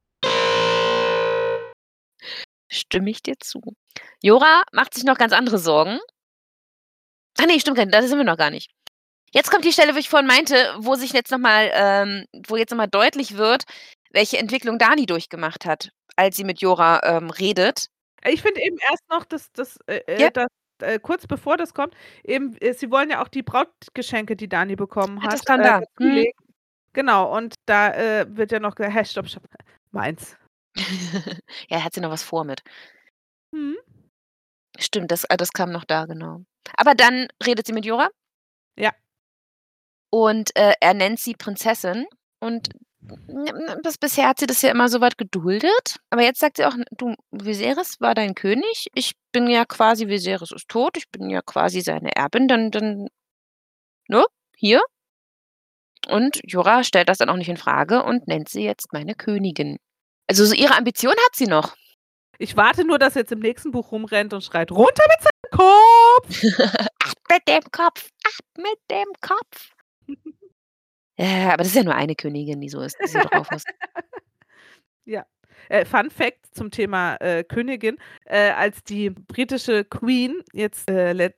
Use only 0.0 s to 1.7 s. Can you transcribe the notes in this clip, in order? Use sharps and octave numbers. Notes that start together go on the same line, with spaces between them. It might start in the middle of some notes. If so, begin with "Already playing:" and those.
A#4 C5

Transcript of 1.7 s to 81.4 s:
Stimme ich dir zu. Jorah macht sich noch ganz andere Sorgen. Ah ne, stimmt gar nicht, da sind wir noch gar nicht. Jetzt kommt die Stelle, wo ich vorhin meinte, wo sich jetzt noch mal ähm, wo jetzt noch mal deutlich wird, welche Entwicklung Dani durchgemacht hat, als sie mit Jorah, ähm, redet. Ich finde eben erst noch, dass dass, äh, Ja. äh, dass äh, kurz bevor das kommt, eben äh, sie wollen ja auch die Brautgeschenke, die Dani bekommen hat, das stand äh, da. Dazulegen. Genau, und da, äh, wird ja noch gesagt: „Hey, stopp, stopp, meins.“ Ja, hat sie noch was vor mit. Mhm. Stimmt, das das kam noch da, genau. Aber dann redet sie mit Jorah. Ja. Und, äh, er nennt sie Prinzessin und bis bisher hat sie das ja immer so weit geduldet, aber jetzt sagt sie auch: „Du, Viserys war dein König. Ich bin ja quasi Viserys ist tot. Ich bin ja quasi seine Erbin, dann dann ne, hier?“ Und Jorah stellt das dann auch nicht infrage und nennt sie jetzt meine Königin. Also, so ihre Ambition hat sie noch. Ich warte nur, dass er jetzt im nächsten Buch rumrennt und schreit: „Runter mit seinem Kopf!“ „Ab mit dem Kopf, ab mit dem Kopf!“ Ja, aber das ist ja nur eine Königin, die so ist, die so drauf ist. Ja. Äh, Fun Fact zum Thema, äh, Königin: Äh, als die britische Queen jetzt, äh, let